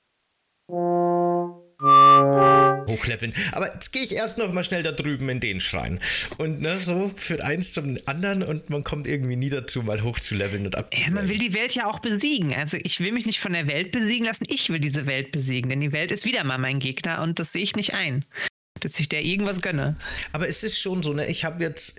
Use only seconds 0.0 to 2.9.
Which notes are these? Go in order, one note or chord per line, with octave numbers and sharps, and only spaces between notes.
F3
C#3 D6
G4